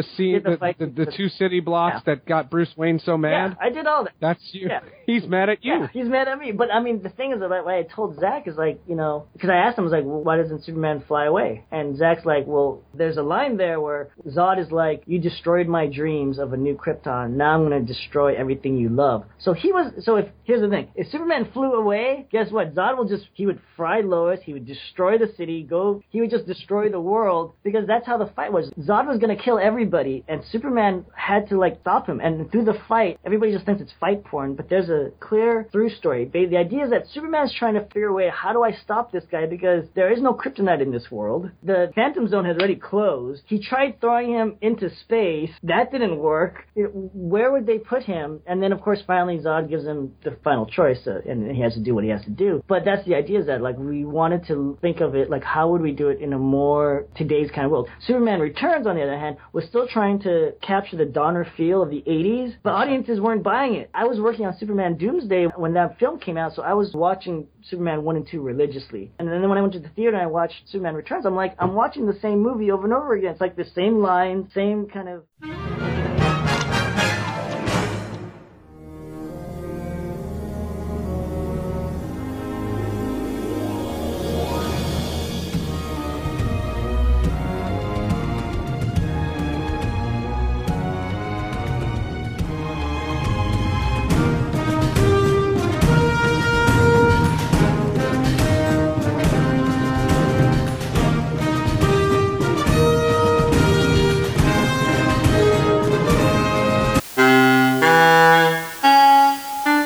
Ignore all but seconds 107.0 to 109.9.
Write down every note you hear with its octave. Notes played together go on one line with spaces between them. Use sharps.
C3
E3
C#4
D4